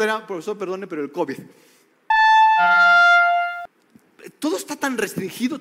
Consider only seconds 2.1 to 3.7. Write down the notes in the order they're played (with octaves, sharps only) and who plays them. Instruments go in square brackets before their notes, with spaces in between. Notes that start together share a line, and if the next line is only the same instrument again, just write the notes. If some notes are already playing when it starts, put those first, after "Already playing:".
Already playing: [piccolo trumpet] A5
F5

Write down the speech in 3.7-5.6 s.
Todo está tan restringido,